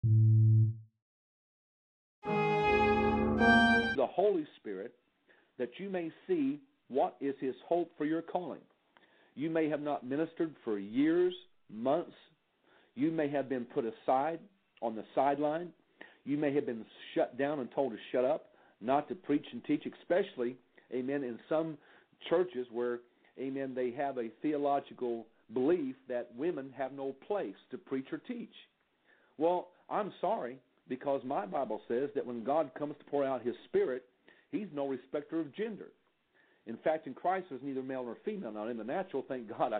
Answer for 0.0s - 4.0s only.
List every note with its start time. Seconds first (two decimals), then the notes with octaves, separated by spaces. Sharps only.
0.03 A2
2.26 D#3 G#3 G#4
2.64 G#1 D2
3.40 A#3 G5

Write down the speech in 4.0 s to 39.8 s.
the Holy Spirit, that you may see what is His hope for your calling. You may have not ministered for years, months. You may have been put aside on the sideline. You may have been shut down and told to shut up, not to preach and teach, especially, amen, in some churches where, amen, they have a theological belief that women have no place to preach or teach. Well, I'm sorry, because my Bible says that when God comes to pour out His Spirit, He's no respecter of gender. In fact, in Christ, there's neither male nor female. Now, in the natural, thank God I